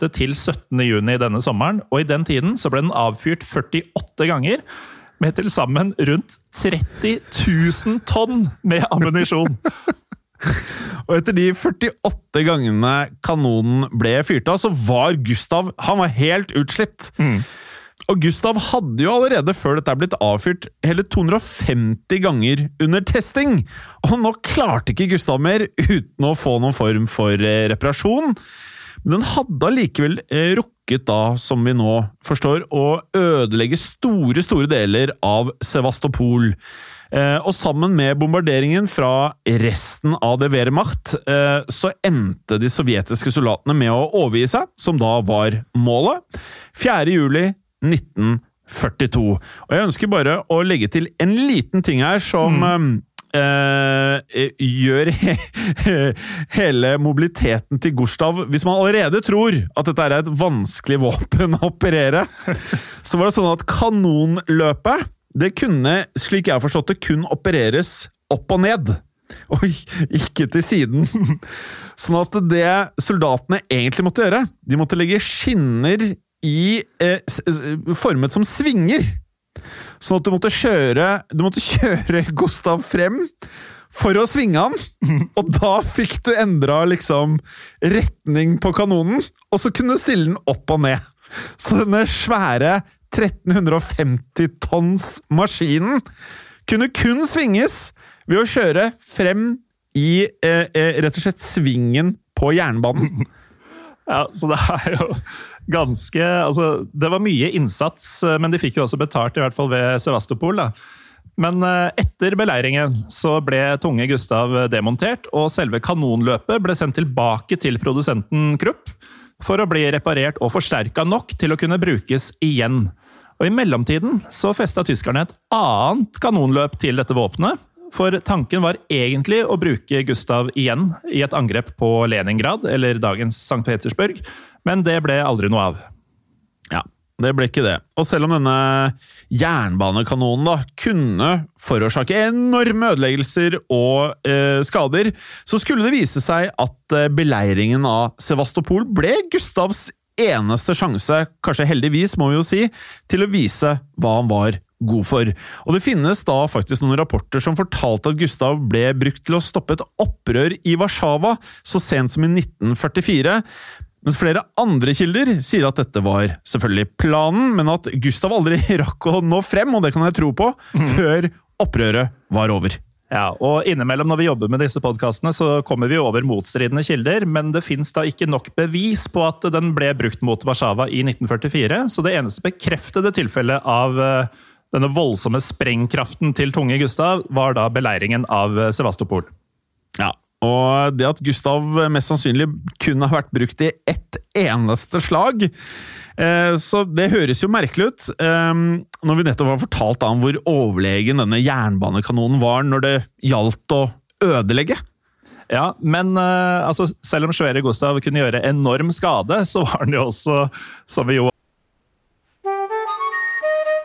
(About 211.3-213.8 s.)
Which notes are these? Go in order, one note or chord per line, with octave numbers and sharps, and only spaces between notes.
G4
A4
D#6
C#6
A#6
D#5
D#5